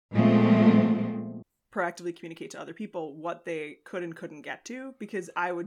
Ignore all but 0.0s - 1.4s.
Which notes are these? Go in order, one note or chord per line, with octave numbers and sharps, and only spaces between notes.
A#2 F3 G#3 A3 B3 C4